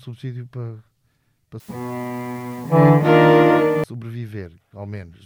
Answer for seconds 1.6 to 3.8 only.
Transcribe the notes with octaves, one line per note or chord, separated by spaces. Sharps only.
B2
D3 E3
D#3 A#3 D4 F4 A#4